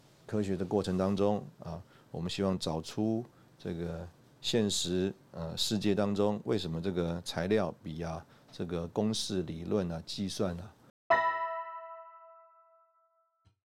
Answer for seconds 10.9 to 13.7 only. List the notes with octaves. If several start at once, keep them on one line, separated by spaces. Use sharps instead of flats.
E5 B5 A6 A#6